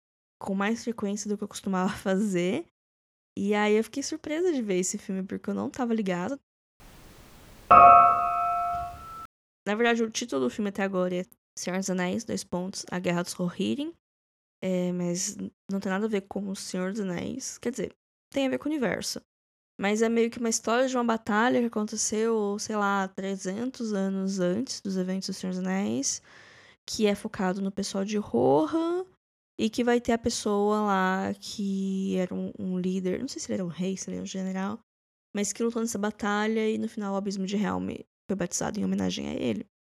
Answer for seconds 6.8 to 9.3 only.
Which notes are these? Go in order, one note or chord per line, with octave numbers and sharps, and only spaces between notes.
F5 C#6 D#6 E6